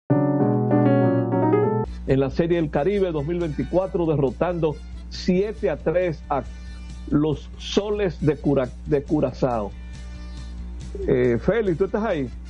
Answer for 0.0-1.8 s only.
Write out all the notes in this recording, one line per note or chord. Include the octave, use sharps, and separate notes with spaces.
C#3 F#3 D4
B2 G#3
B2 G#3 D4
C#4
A#2 F#3
A#2 F#3 C#4
D#4
G#4
B2 G#3 A4